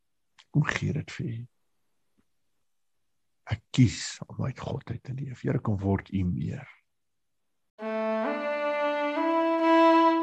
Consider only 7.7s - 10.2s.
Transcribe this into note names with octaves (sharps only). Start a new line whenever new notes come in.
A3
D4
E4
E4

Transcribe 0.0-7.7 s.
Kom gee dit vir U. Ek kies om uit God uit te leef. Here kom word U meer.